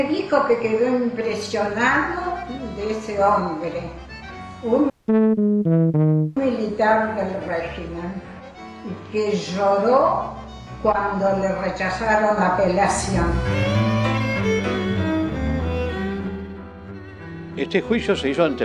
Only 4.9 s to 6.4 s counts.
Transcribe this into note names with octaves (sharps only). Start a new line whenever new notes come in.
A3
G#3
E3
D#3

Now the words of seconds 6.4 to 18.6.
militar del régimen, y que lloró cuando le rechazaron la apelación. Este juicio se hizo ante